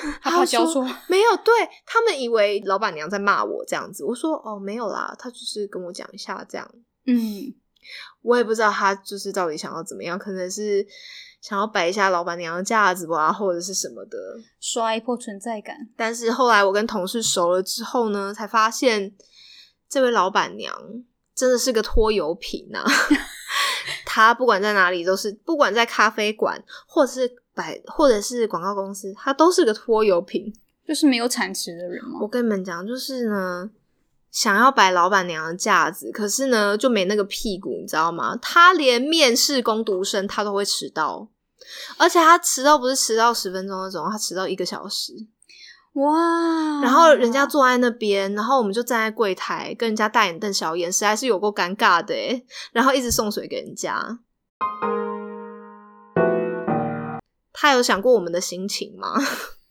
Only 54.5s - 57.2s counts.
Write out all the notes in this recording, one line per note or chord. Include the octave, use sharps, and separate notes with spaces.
C6 D#6
G#3 A#4 C6 D#6
F3 A3 B3 E4 F#4 G4
A#1 D#3 F4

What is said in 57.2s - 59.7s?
他有想过我们的心情吗？